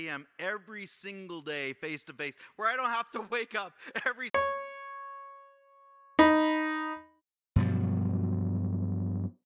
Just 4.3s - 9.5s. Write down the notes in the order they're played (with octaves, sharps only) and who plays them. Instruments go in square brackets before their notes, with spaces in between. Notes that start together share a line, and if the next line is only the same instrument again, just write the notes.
[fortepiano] C#5
D#4 B5
[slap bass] G2 B2 F3 F#3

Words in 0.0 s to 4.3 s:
Him every single day face to face, where I don't have to wake up every